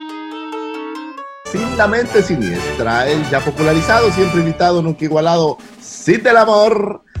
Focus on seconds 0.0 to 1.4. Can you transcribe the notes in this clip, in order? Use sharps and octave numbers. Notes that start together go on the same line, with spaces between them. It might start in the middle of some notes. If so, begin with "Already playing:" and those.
Already playing: D#4
G#4
A4
A4
C#4
C5
C#5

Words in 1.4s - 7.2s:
sin la mente siniestra, el ya popularizado, siempre invitado, nunca igualado, sin del amor,